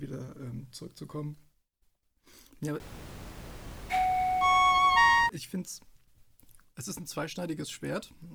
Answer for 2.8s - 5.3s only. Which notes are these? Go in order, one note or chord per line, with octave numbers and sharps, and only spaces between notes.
F#5
C#6
A#5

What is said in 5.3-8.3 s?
ich finde es, es ist ein zweischneidiges Schwert.